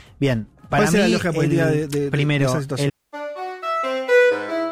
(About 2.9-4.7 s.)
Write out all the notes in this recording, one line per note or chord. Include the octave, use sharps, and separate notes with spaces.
D4
F#4
E5
C4
B4
G#2
E4